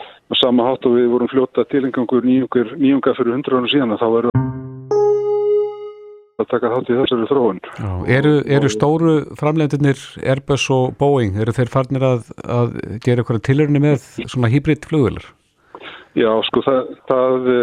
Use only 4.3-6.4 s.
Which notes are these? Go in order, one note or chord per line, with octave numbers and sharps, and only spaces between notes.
C3
G#4